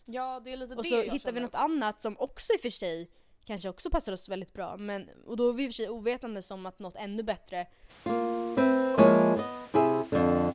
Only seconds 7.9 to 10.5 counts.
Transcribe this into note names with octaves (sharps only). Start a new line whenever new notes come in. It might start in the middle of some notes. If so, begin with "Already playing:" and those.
A#3 F4
C4 B4 E5
F3 G#3 A#3 E4 G#4 C#5
B3 D#5
C3 E4 G#4 E5
F2 D3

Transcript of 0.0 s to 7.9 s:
Ja det är lite Och det så jag hittar vi något också. annat som också i och för sig kanske också passar oss väldigt bra. Men, och då är vi i och för sig ovetande som att något ännu bättre